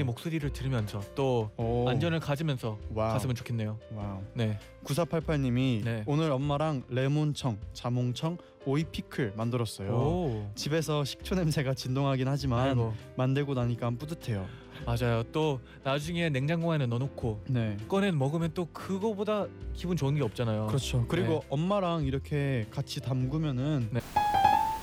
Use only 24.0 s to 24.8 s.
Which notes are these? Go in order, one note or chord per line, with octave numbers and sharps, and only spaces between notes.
G#5
G5
G#5
A5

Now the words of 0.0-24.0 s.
목소리를 들으면서 또 오. 안전을 가지면서 Wow. 갔으면 좋겠네요. Wow. 네. 9488님이 네. 오늘 엄마랑 레몬청, 자몽청, 오이 피클 만들었어요. 오. 집에서 식초 냄새가 진동하긴 하지만 아이고 만들고 나니까 뿌듯해요. 맞아요. 또 나중에 냉장고 안에 넣어놓고 네. 꺼내 먹으면 또 그거보다 기분 좋은 게 없잖아요. 그렇죠. 그리고 엄마랑 이렇게 같이 담그면은 네.